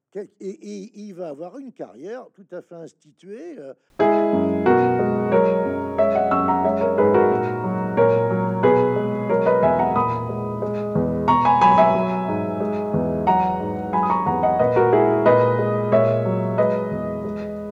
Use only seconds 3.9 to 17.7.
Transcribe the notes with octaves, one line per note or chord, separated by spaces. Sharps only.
G#3 E4 G#4
F#2
B2 F#4 A#4
G#3
F#3 A#4 C#5
F#2
G#3 C#5 E5
D#5 F#5
F#2 C#6 E6
F#5 A#5
G#3 C#5 E5
A#4 C#5
G#2 G#4 B4
F#4 A#4
A#2
F#3
A#2 A#4 C#5
F#3
B2 G#4 B4
G#3
F#3 A#4 C#5
B4 D#5
E2 E5 G#5
F#5 A#5
A#2 B5 D#6
G#3
G#3
E2
B2 A#5 C#6
G#5 B5
F#3 G#5 B5
E5 G#5
F#3
G#2
G#3
E2
F#3 F#5 A#5
G#2
F#3 G#5 B5
D#6
A#5 C#6
E2 F#5 A#5
D#5 F#5
A#2 B4 D#5
F#4 A#4
G#3 E4 G#4
A#2 B4 D#5
G#3
A#2 C#5 E5
F#3
G#3 B4 D#5
E2
G#3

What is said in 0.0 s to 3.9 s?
euh, et, il va avoir une carrière tout à fait instituée euh,